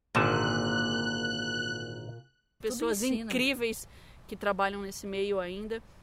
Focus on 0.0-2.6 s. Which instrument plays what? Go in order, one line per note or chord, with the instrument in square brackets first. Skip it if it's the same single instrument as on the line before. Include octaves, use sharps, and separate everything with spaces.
[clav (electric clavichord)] G#1 D3 A5 [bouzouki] A#2 [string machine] F#6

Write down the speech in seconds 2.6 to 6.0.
pessoas ensina. incríveis que trabalham nesse meio ainda